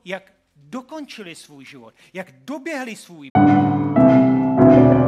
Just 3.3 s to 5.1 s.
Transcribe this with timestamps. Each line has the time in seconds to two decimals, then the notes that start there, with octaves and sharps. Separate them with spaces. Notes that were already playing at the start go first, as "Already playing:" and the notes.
3.35 A1 G2 D3 F#5
3.96 C2 C3 E3 E5
4.57 E1 D2 C3 E3 E5
4.77 D5
4.92 D5